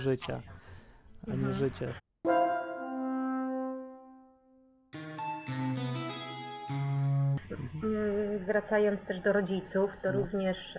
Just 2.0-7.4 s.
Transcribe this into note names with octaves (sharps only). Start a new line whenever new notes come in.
E4 C5 F5
C4
D#3
A5
C3
B3
E4
G#4
C#3